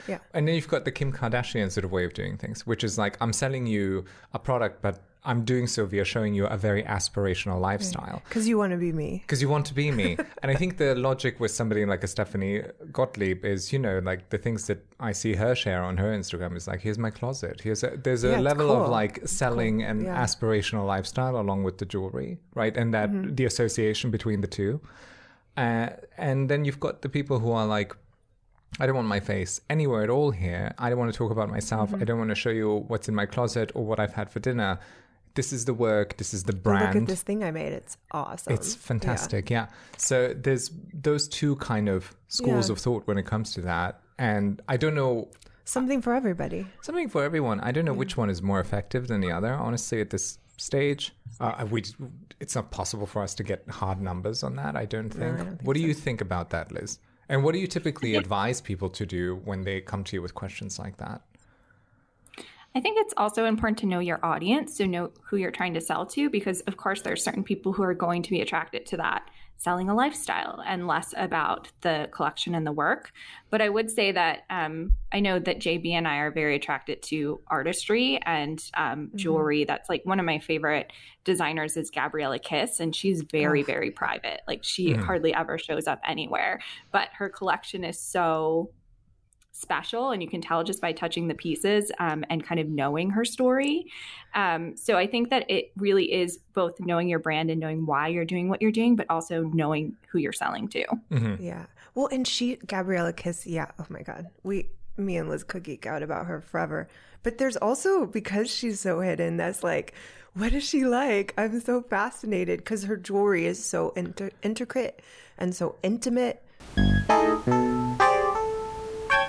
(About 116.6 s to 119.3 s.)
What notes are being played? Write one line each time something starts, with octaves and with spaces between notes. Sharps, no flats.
G1 G#6
A3 D#4 E4 G#4 A4 D#5
B2 A4
G4 G#4 C5 D5
A4
C#5 G5 A5 G#6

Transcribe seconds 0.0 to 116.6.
Yeah. And then you've got the Kim Kardashian sort of way of doing things, which is like I'm selling you a product, but I'm doing so via showing you a very aspirational lifestyle. Because you want to be me. Because you want to be me. and I think the logic with somebody like a Stephanie Gottlieb is, you know, like the things that I see her share on her Instagram is like, here's my closet. Here's a, there's a yeah, level cool. of like selling cool. and yeah. aspirational lifestyle along with the jewelry, right? And that mm-hmm. the association between the two. Uh, and then you've got the people who are like, I don't want my face anywhere at all here. I don't want to talk about myself. Mm-hmm. I don't want to show you what's in my closet or what I've had for dinner this is the work, this is the brand. Look at this thing I made. It's awesome. It's fantastic. Yeah. yeah. So there's those two kind of schools yeah. of thought when it comes to that. And I don't know. Something for everybody. Something for everyone. I don't know yeah. which one is more effective than the other, honestly, at this stage. Uh, we, it's not possible for us to get hard numbers on that, I don't think. No, I don't think what do you think about that, Liz? And what do you typically advise people to do when they come to you with questions like that? I think it's also important to know your audience, so know who you're trying to sell to, because of course there's certain people who are going to be attracted to that selling a lifestyle and less about the collection and the work. But I would say that um, I know that JB and I are very attracted to artistry and um, mm-hmm. jewelry. That's like one of my favorite designers is Gabriella Kiss, and she's very, oh. very private. Like she mm-hmm. hardly ever shows up anywhere, but her collection is so special and you can tell just by touching the pieces um, and kind of knowing her story. Um, so i think that it really is both knowing your brand and knowing why you're doing what you're doing but also knowing who you're selling to. Mm-hmm. yeah. Well and she gabriella kiss yeah oh my god. We me and liz could geek out about her forever. But there's also because she's so hidden that's like what is she like? I'm so fascinated because her jewelry is so inter- intricate and so intimate